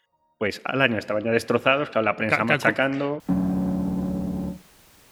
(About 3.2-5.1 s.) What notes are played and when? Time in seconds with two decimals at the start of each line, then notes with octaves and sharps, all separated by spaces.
3.29 E1 D2 F#3 C#4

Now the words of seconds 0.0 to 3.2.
pues al año estaban ya destrozados, claro, la prensa machacando.